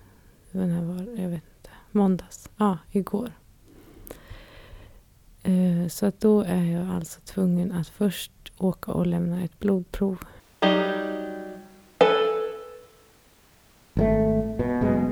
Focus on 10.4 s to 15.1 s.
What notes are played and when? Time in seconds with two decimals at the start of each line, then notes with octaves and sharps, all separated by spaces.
10.62 F#3 G3 D#4 G4
12.01 A4 B4 G#5
13.97 G#1 D3 A3
14.59 B2
14.81 F#1 B2 G#3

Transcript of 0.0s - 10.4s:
Var Jag vet inte. Måndags. Ja, igår. Eh, så att då är jag alltså tvungen att först åka och lämna ett blodprov